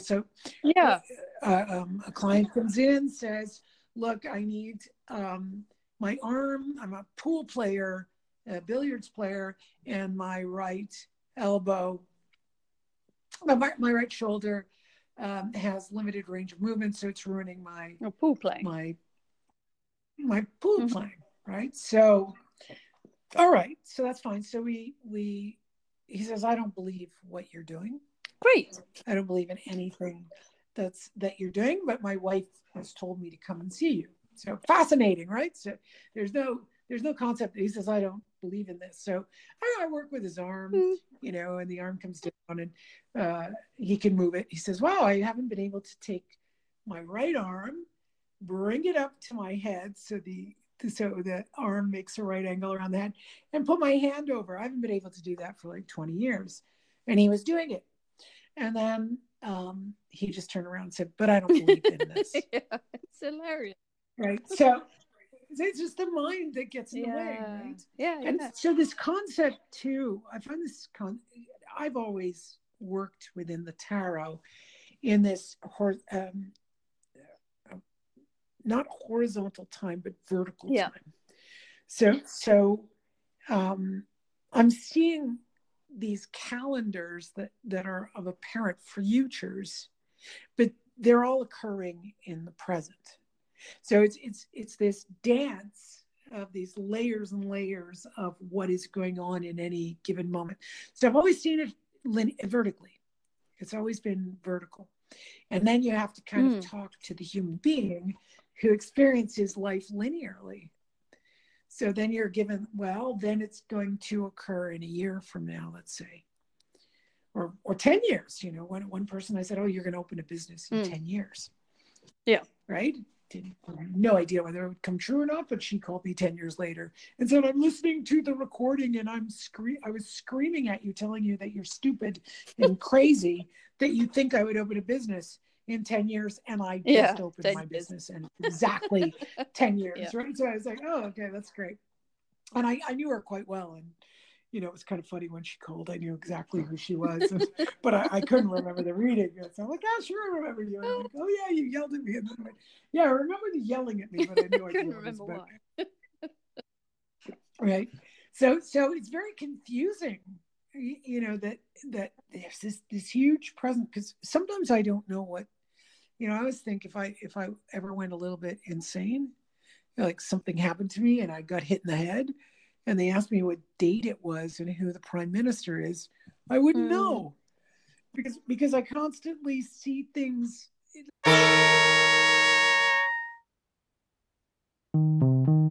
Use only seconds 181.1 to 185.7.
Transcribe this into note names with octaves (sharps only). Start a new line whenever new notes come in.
D#3 A4 A#4 C#5 A#5
D#3
C3
D#3